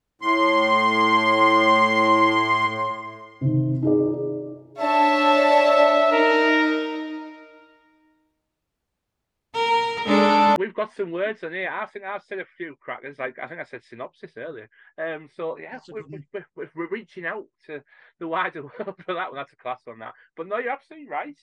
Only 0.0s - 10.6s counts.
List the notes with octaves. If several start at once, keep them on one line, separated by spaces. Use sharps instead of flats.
A2 C6
C3 D#3
D#4 G#4 D5
D4 C#5 E5 A5
D#4 A#4
A#4
G#3 D4 A4